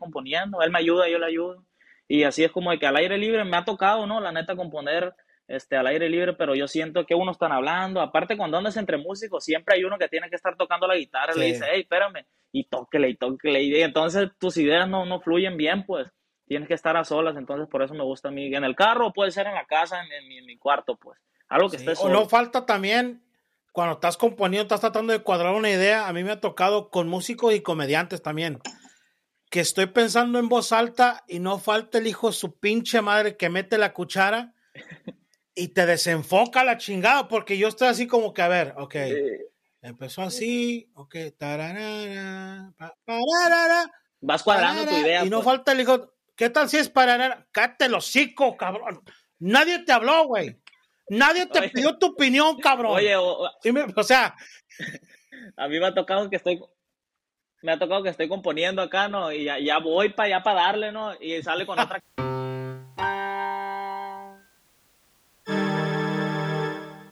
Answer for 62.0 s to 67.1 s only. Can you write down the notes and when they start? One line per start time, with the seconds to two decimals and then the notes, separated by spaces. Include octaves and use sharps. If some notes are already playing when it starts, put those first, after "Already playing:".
62.18 C3
62.99 G3 A#5 G6
65.45 D#3 G3 A4 G#6 A6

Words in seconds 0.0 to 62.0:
componiendo, él me ayuda, yo le ayudo, y así es como de que al aire libre me ha tocado, ¿no? La neta, componer este, al aire libre, pero yo siento que uno están hablando, aparte cuando andas entre músicos, siempre hay uno que tiene que estar tocando la guitarra, le dice, hey, espérame, y tóquele, y tóquele, y entonces tus ideas no, no fluyen bien, pues tienes que estar a solas, entonces por eso me gusta a mí. En el carro puede ser en la casa, en, mi, cuarto, pues. Algo que esté solo. O no falta también cuando estás componiendo, estás tratando de cuadrar una idea, a mí me ha tocado con músicos y comediantes también, que estoy pensando en voz alta y no falta el hijo su pinche madre que mete la cuchara y te desenfoca la chingada, porque yo estoy así como que, a ver, ok, empezó así, ok, tararara, Vas cuadrando tu idea. Y no pues. falta el hijo, ¿qué tal si es para Cállate el hocico, cabrón. Nadie te habló, güey. Nadie te pidió tu opinión, cabrón. Oye, o, sea. A mí me ha tocado que estoy. Me ha tocado que estoy componiendo acá, ¿no? Y ya, voy para allá para darle, ¿no? Y sale con otra